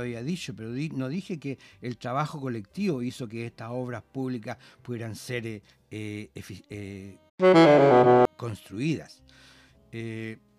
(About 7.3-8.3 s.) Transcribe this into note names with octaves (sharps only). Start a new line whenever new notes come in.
F#3
E3
D3
C#3
B2
B2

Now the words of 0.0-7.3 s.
había dicho, pero no dije que el trabajo colectivo hizo que estas obras públicas pudieran ser eh, eh, eh,